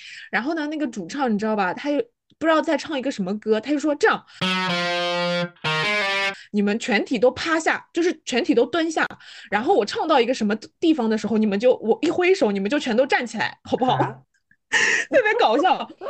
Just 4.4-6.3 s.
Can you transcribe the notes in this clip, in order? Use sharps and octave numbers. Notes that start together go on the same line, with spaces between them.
F#3
F3
D#3
G#3
G3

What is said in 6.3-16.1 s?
你们全体都趴下，就是全体都蹲下，然后我唱到一个什么地方的时候，你们就我一挥手，你们就全都站起来，好不好？啊特别搞笑。